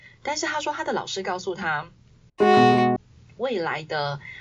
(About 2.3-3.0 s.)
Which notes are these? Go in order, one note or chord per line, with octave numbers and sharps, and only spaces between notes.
G#3 F#4
B2
G#3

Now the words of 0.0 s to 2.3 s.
但是他说他的老师告诉他。